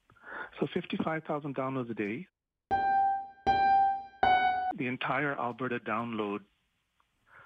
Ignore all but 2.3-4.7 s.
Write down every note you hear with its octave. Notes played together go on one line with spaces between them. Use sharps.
G5
G5
F#5